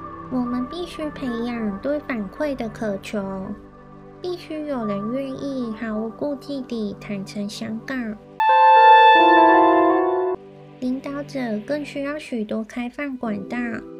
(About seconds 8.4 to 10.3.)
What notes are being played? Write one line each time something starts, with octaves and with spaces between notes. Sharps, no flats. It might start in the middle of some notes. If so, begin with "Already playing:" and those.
Already playing: A5
C5
A#4
B4
E4
F4
E4
F#4
F4
F4
F#4